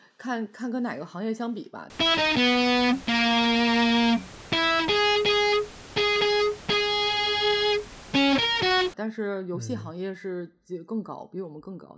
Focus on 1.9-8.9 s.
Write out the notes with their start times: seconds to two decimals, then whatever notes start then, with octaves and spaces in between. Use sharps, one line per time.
2.00 E4
2.18 D#4
2.37 B3
3.09 A#3
4.53 E4
4.89 G#4
5.26 G#4
5.98 G#4
6.22 G#4
6.70 G#4
8.15 C#4
8.38 A#4
8.62 F#4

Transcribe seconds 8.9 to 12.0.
但是游戏行业是更高，比我们更高。